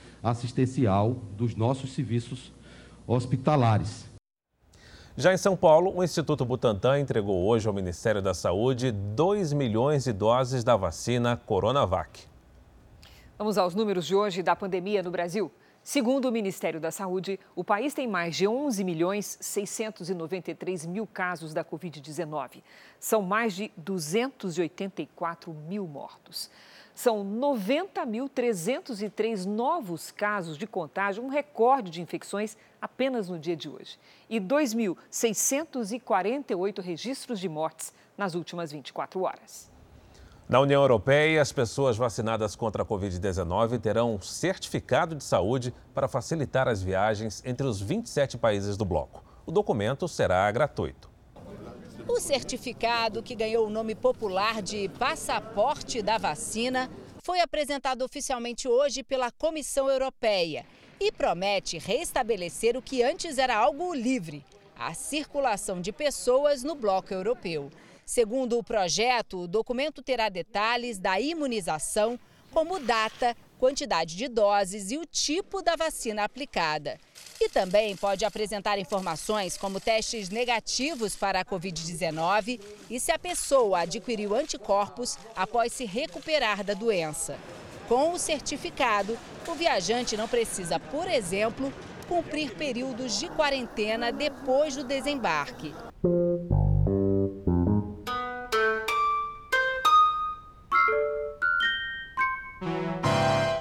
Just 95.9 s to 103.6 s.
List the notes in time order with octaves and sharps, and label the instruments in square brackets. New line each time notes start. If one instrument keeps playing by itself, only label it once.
[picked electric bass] F3
G1
G2
F2
G#2
[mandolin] B3
A3
D6
C5
D#6
[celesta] C#6 E6 F6 C7
A4 D5
F6 F#6
G6 A#6 G7
C6 G6 C#7
[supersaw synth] E3 F#3
[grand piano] A#1 G#2 C#3 [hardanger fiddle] B4 E5 [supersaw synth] G5 C6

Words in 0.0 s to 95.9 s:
assistencial dos nossos serviços hospitalares. Já em São Paulo, o Instituto Butantan entregou hoje ao Ministério da Saúde 2 milhões de doses da vacina Coronavac. Vamos aos números de hoje da pandemia no Brasil. Segundo o Ministério da Saúde, o país tem mais de 11 milhões 693 mil casos da Covid-19. São mais de 284 mil mortos. São 90.303 novos casos de contágio, um recorde de infecções apenas no dia de hoje. E 2.648 registros de mortes nas últimas 24 horas. Na União Europeia, as pessoas vacinadas contra a Covid-19 terão um certificado de saúde para facilitar as viagens entre os 27 países do bloco. O documento será gratuito. O certificado, que ganhou o nome popular de Passaporte da Vacina, foi apresentado oficialmente hoje pela Comissão Europeia e promete restabelecer o que antes era algo livre: a circulação de pessoas no bloco europeu. Segundo o projeto, o documento terá detalhes da imunização, como data, quantidade de doses e o tipo da vacina aplicada. E também pode apresentar informações como testes negativos para a Covid-19 e se a pessoa adquiriu anticorpos após se recuperar da doença. Com o certificado, o viajante não precisa, por exemplo, cumprir períodos de quarentena depois do desembarque.